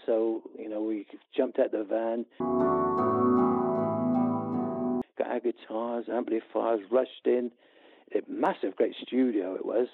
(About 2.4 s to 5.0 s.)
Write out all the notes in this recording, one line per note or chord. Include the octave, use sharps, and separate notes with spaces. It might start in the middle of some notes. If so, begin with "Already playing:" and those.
Already playing: F#2 C#3 E3 B3
D3 A3 D4 F#4
A2 F#3 B3
G2 E3 G3
A2 E3 B3
A2 G3 B3
G2 D3 F#3 B3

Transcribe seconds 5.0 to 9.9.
got our guitars, amplifiers, rushed in, a massive, great studio it was.